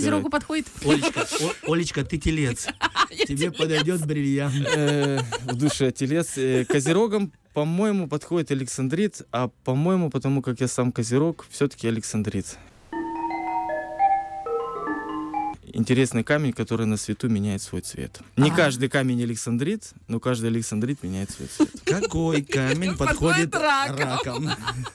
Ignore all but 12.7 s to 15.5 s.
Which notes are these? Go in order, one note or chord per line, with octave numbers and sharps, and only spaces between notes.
E4
A#5
F#5
A#5
D#5
G5
A#4
C6
G#4
D#4
C6
G#5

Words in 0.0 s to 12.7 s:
Козерогу подходит? Олечка, О, Олечка, ты телец. Тебе подойдет бриллиант. Э, В душе телец. Э, Козерогам по-моему, подходит Александрит, а по-моему, потому как я сам Козерог, все-таки Александрит.